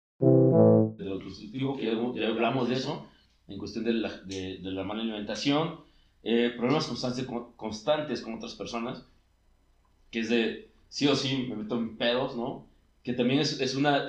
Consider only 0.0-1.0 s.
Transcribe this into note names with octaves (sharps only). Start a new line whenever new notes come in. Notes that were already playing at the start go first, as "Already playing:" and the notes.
C3 E3
A2 E3